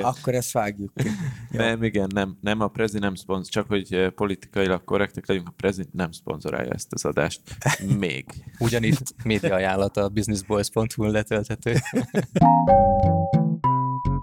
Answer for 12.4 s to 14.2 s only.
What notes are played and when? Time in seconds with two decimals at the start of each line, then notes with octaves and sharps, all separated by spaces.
12.41 E3 B3 C#4 F5 G#5 A#5
12.67 E1 G2 C#5 G5
13.03 F#2 E3
13.33 D3 E3 A3
13.64 C3 B5
14.05 F#1 C#3